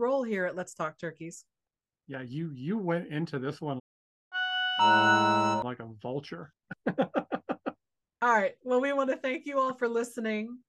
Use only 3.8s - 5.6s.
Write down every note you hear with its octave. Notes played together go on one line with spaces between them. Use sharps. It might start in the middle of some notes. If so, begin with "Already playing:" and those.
F#5
A2 G#3 A#5 E6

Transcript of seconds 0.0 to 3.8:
roll here at Let's Talk Turkeys. Yeah, you you went into this one